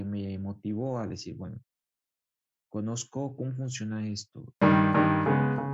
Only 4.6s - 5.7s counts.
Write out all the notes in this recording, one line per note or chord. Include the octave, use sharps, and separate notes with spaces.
G2 D#3 G3
G2 D#3 G3
C#3 G#3 B3
C#3